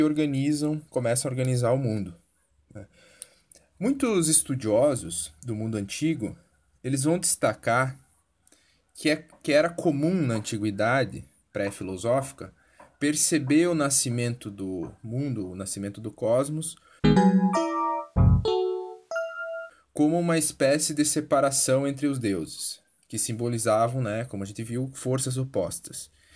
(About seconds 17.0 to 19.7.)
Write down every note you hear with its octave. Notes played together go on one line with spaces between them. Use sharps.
B1 D#3 G#3 B3 G#4
F#3 G3 B4 G#5
E4 D5 E5 A#5 D6
A1 F2 G#2 C3
F#4 A4
E5 F6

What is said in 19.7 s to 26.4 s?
como uma espécie de separação entre os deuses, que simbolizavam, né, como a gente viu, forças opostas.